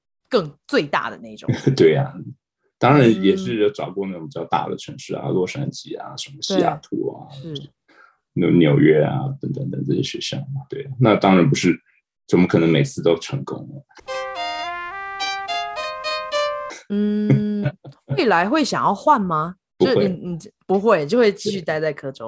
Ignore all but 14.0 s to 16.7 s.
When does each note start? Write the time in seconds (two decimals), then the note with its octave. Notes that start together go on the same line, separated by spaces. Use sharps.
14.08 G4 C5
14.36 D#4 F5
14.64 F4
14.92 G4
15.20 G5
15.48 G#4 F5
15.76 C5 D#5
16.04 C5 D#5
16.32 C5 D5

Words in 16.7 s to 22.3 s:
嗯，未来会想要换吗？不会，你你不会，就会继续待在科州。